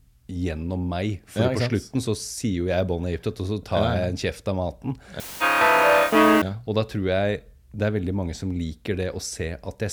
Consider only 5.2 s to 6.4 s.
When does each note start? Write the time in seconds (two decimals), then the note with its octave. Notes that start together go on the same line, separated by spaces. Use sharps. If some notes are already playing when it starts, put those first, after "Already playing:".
5.41 C#3 F3 D#4
5.61 B4 E5 A5
5.82 D5
6.12 C#3 A3 D#4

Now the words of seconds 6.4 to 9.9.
Og da tror jeg det er veldig mange som liker det å se at jeg